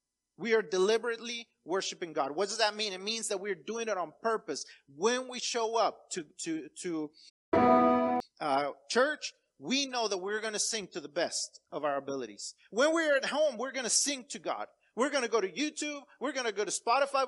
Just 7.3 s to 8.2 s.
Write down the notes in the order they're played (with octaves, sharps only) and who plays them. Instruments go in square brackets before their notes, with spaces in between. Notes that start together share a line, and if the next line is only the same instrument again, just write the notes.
[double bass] B3 [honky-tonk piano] E4